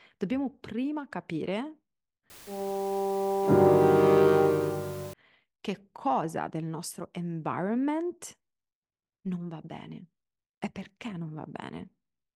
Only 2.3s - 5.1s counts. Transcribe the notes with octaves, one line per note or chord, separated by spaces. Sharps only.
G3
G2 D3 D#3 F#3 G4